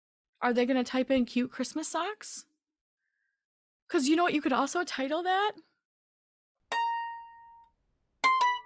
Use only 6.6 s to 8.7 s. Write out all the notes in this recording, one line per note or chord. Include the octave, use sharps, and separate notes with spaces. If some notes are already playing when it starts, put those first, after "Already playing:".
A#5
C6
B5